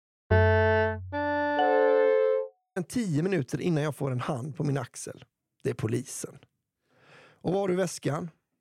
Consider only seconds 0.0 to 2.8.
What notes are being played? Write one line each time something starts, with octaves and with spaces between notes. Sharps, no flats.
F#2 A3
D4
A4 C5 F#5